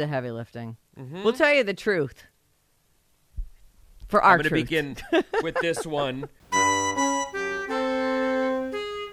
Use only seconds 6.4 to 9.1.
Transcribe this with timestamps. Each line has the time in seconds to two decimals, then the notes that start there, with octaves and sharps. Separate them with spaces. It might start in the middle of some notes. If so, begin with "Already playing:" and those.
6.52 G2 B5
6.96 C#4 B5
7.33 F#2 G4
7.69 C4 A4
8.72 G#4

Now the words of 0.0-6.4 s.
the heavy lifting. Mm-hmm. We'll tell you the truth. For our I'm going to begin with this one